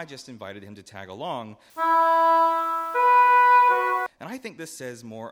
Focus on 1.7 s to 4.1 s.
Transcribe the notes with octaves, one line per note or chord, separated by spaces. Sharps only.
E4
B4
F#4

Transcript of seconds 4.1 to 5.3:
And I think this says more